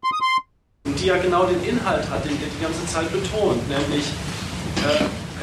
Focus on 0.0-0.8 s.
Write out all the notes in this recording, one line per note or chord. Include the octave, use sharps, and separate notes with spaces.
C6
D#6
C6